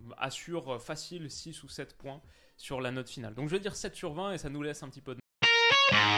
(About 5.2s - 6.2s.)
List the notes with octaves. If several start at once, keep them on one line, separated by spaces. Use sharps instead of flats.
A#4
C#5
G#2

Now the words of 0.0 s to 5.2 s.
assure facile 6 ou 7 points sur la note finale. Donc je vais dire 7 sur 20 et ça nous laisse un petit peu de